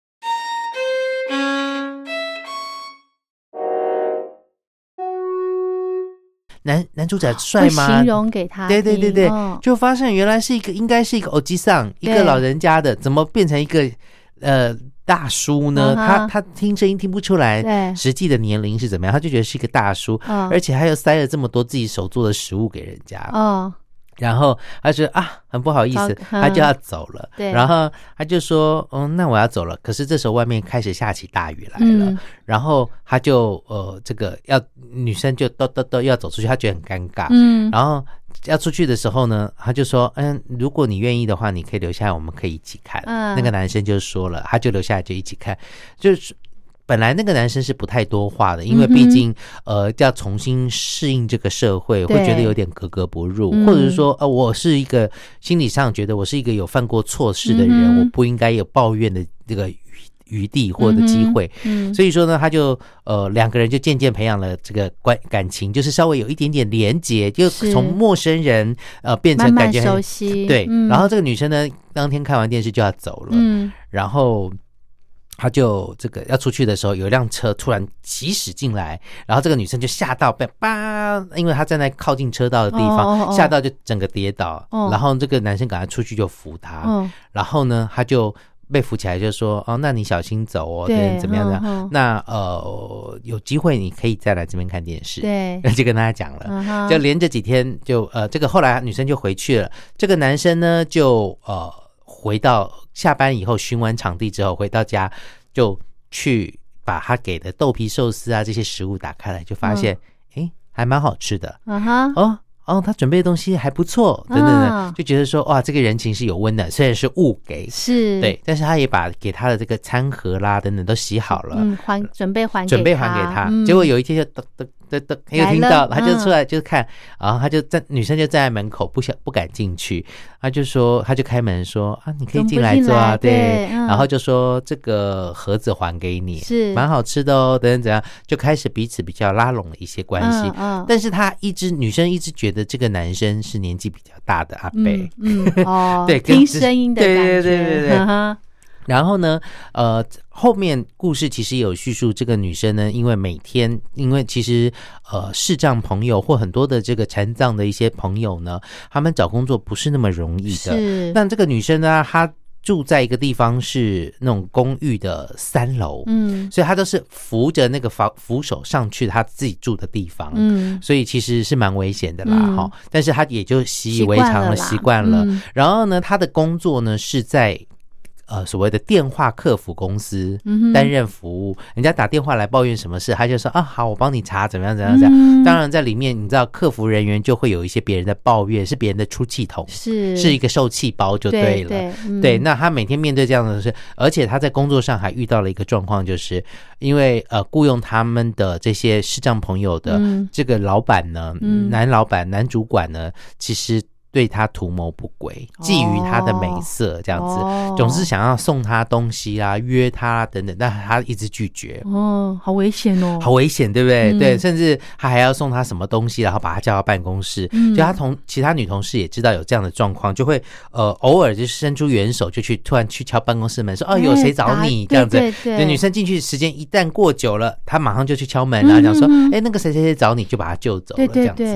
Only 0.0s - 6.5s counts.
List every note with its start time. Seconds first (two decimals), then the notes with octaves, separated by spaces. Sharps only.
0.23 A#5
0.74 C5
1.28 C#4
2.06 E5
2.46 C#6
3.55 C2 F#3 A#3 C4 D#4 F#4
4.98 F#4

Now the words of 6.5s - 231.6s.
男男主角帅吗？形容给他。对对对对，就发现原来是一个，应该是一个欧吉桑，一个老人家的，怎么变成一个呃大叔呢？他他听声音听不出来，实际的年龄是怎么样？他就觉得是一个大叔，而且还有塞了这么多自己手做的食物给人家。哦。然后他说啊，很不好意思，他就要走了。对，然后他就说，嗯，那我要走了。可是这时候外面开始下起大雨来了，然后他就呃，这个要女生就都都都要走出去，他觉得很尴尬。嗯，然后要出去的时候呢，他就说，嗯，如果你愿意的话，你可以留下来，我们可以一起看。嗯，那个男生就说了，他就留下来就一起看，就是。本来那个男生是不太多话的，因为毕竟呃要重新适应这个社会，会觉得有点格格不入，或者是说呃我是一个心理上觉得我是一个有犯过错事的人，我不应该有抱怨的这个余余地或者机会。嗯，所以说呢，他就呃两个人就渐渐培养了这个关感情，就是稍微有一点点连结，就从陌生人呃变成感觉熟悉。对，然后这个女生呢，当天看完电视就要走了，嗯，然后。他就这个要出去的时候，有一辆车突然疾驶进来，然后这个女生就吓到被叭，因为她站在靠近车道的地方，吓到就整个跌倒。然后这个男生赶快出去就扶她，然后呢，他就被扶起来，就说：“哦，那你小心走哦，对，怎么样的？那呃，有机会你可以再来这边看电视。”对， 就跟大家讲了，就连着几天，就呃，这个后来女生就回去了，这个男生呢就呃。回到下班以后巡完场地之后，回到家就去把他给的豆皮寿司啊这些食物打开来，就发现哎还蛮好吃的。嗯哼，哦哦，他准备的东西还不错，等等等，就觉得说哇，这个人情是有温的，虽然是误给，是对，但是他也把给他的这个餐盒啦等等都洗好了，嗯，还准备还准备还给他。结果有一天就噔噔噔噔，又听到，他就出来就看，然后他就在女生就站在门口，不想不敢进去，他就说，他就开门说啊，你可以进来坐啊，对，然后就说这个盒子还给你，是。蛮好吃的哦，等等怎样，就开始彼此比较拉拢了一些关系，嗯，但是他一直女生一直觉得这个男生是年纪比较大的阿贝，嗯哦， 对，听声音的感觉，对对对对对。然后呢，呃，后面故事其实有叙述，这个女生呢，因为每天，因为其实呃，视障朋友或很多的这个残障的一些朋友呢，他们找工作不是那么容易的。是。但这个女生呢，她住在一个地方是那种公寓的三楼，嗯，所以她都是扶着那个扶扶手上去她自己住的地方，嗯，所以其实是蛮危险的啦，哈。但是她也就习以为常了，习惯了。然后呢，她的工作呢是在。呃，所谓的电话客服公司担任服务，人家打电话来抱怨什么事，他就说啊，好，我帮你查，怎么样，怎么样，怎样。当然，在里面你知道，客服人员就会有一些别人的抱怨，是别人的出气筒，是是一个受气包就对了。对，那他每天面对这样的事，而且他在工作上还遇到了一个状况，就是因为呃，雇佣他们的这些视障朋友的这个老板呢，男老板、男主管呢，其实。对他图谋不轨，觊觎他的美色，这样子，总是想要送他东西啊，约他等等，但他一直拒绝。哦，好危险哦，好危险，对不对？对，甚至他还要送他什么东西，然后把他叫到办公室。就他同其他女同事也知道有这样的状况，就会呃偶尔就伸出援手，就去突然去敲办公室门，说哦有谁找你这样子。对，女生进去时间一旦过久了，他马上就去敲门，然后讲说，哎，那个谁谁谁找你，就把他救走了，这样子。